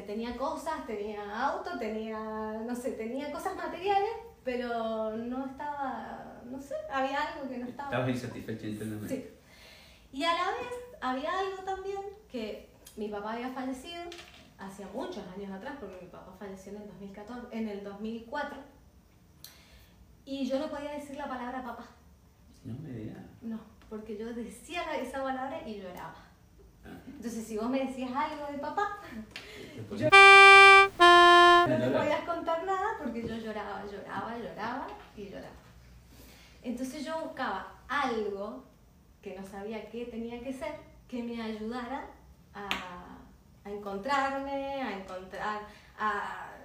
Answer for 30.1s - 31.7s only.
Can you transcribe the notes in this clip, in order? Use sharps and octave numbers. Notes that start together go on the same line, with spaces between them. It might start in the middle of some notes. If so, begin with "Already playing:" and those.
G4
F4